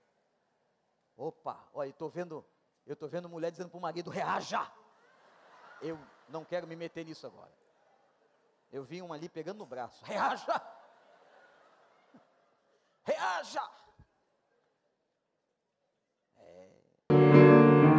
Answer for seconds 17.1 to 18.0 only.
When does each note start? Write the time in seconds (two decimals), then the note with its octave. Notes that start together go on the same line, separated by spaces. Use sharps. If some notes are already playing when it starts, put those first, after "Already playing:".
Already playing: D3 F#3 A#3
17.31 D3 F#3 A#3
17.82 D#3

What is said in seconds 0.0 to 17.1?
Opa, olha, eu estou vendo, eu estou vendo mulher dizendo para o marido, reaja. Eu não quero me meter nisso agora. Eu vi uma ali pegando no braço, reaja. reaja. É,